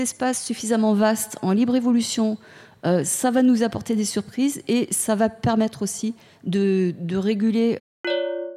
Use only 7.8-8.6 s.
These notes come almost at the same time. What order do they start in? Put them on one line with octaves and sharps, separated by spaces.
F4 D5 C#5